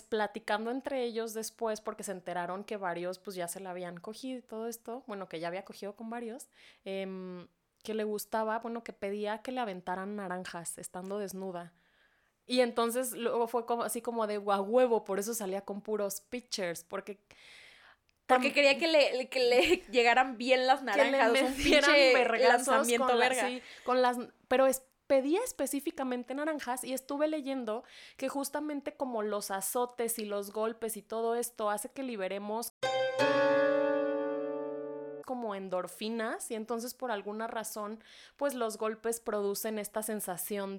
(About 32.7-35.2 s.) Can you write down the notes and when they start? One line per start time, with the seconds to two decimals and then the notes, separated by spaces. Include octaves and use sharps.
32.83 C5 G5
33.19 D3 C#4 D4